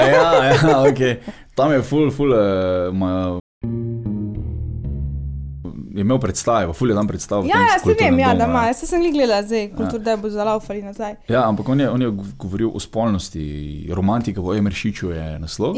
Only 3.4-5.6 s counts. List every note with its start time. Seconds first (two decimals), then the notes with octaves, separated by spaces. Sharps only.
3.63 A#2
4.06 G#2
4.35 D#1
4.84 C#2